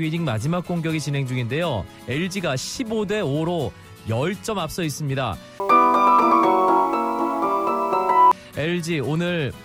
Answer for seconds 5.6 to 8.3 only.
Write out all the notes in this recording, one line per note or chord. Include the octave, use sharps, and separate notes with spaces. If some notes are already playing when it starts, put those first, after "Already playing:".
Already playing: G3
B3 E4 D6
G3 D6
E6
A#3 E4 D6
C#6
F#3 C#6
C#4 E4
A#3 E6
C#4 E4
G3 D6
A#3 E4 E6
F#3 E6
B5